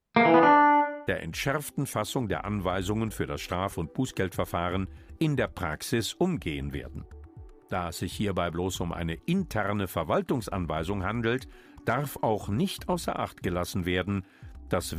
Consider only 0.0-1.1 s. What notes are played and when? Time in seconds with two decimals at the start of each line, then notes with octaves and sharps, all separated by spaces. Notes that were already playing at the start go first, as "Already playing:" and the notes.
0.16 A#3
0.25 E3
0.34 B3
0.43 D4